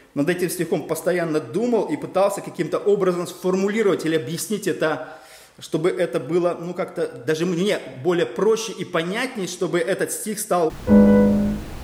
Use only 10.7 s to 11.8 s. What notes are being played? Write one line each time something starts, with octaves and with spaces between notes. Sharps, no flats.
G#1 G#2 G#3 D4 B4
B4